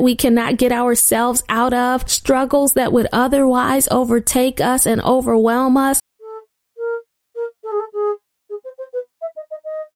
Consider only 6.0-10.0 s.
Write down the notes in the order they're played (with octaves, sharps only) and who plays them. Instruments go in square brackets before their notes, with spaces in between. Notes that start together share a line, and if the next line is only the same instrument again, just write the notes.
[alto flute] A4
A#4
A#4
A4
G#4
A4
G#4
G#4
C5
C5
B4
E5
D#5
D#5
D#5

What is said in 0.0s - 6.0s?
we cannot get ourselves out of, struggles that would otherwise overtake us and overwhelm us